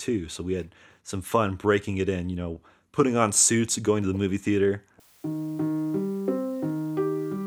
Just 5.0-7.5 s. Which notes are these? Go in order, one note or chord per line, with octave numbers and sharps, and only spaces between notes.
D#3
D#3
G3
C4
D#3
G4
G3